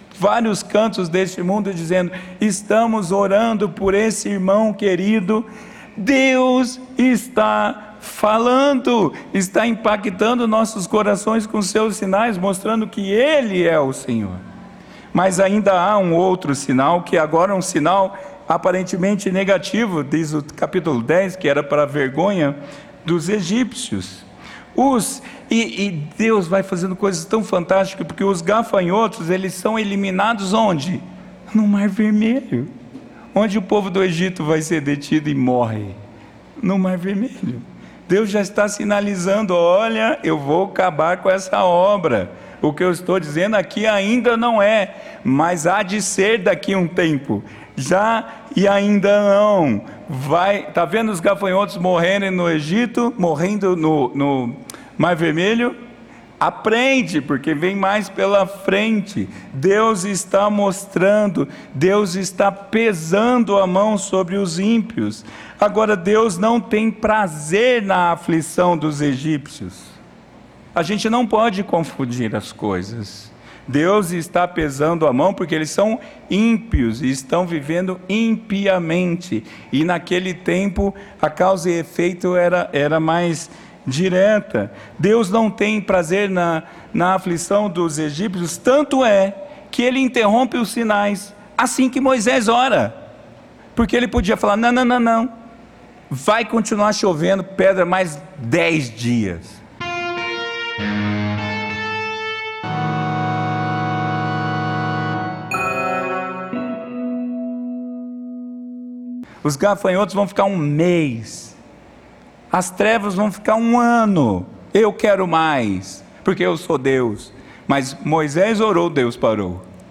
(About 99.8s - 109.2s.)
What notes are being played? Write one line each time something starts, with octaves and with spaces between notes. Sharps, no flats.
F4
A#4
G#2
A4
A4
A2 D#3 E3 F#3 F#5
C3 F#3 F#5 E6 D#7
B3 E5